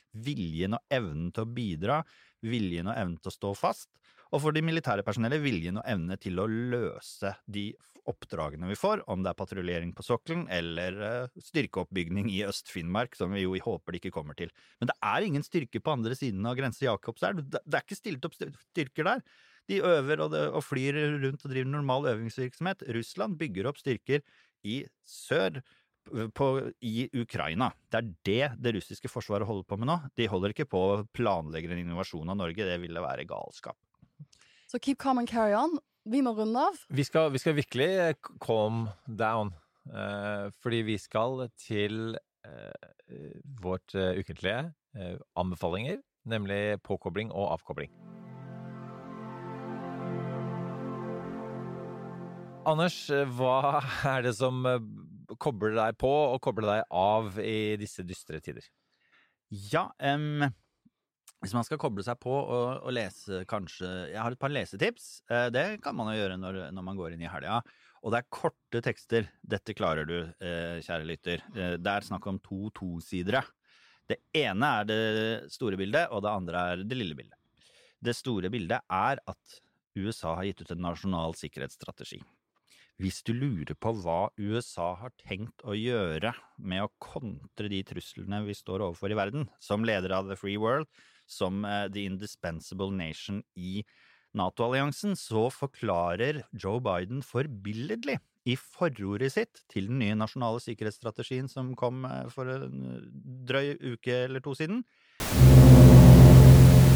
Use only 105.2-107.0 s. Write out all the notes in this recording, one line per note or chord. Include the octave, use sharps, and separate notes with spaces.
C2 F2 B2